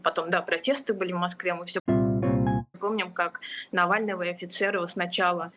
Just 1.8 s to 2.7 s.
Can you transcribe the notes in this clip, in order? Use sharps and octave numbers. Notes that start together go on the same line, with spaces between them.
C2 A#2 G3 C4 F4 E5
C2 A#2 G3 C4 F4 C#5
G#5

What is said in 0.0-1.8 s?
потом, да, протесты были в Москве. Мы все